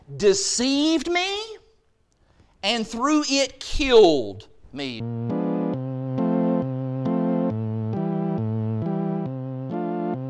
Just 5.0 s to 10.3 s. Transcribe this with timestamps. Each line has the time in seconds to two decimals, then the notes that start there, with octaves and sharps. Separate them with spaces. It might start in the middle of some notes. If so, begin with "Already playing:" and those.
Already playing: A#2
5.29 F3 G#3 B3 D4
5.74 C3
6.18 F3 A3 C4
6.62 C3
7.05 F3 A3 C4
7.50 A2
7.93 E3 G3
8.38 A2
8.82 E3 G3
9.26 C3
9.70 F3 A3 D4 F4
10.14 C3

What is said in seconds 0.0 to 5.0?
deceived me, and through it killed me.